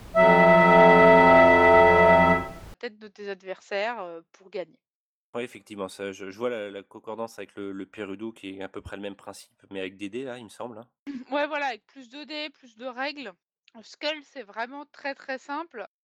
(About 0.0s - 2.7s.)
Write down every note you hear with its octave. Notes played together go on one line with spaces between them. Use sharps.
F2 F#3 E5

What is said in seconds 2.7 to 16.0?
tête de tes adversaires, pour gagner. Ouais, effectivement, ça je vois la concordance avec le le qui est à peu près le même principe, mais avec des dés là, il me semble, hein? Ouais, voilà, avec plus de dés, plus de règles. Skull, c'est vraiment très, très simple.